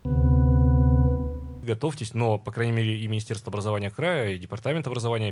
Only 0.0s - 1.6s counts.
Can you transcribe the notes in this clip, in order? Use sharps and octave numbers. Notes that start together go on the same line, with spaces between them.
D2 C3 B3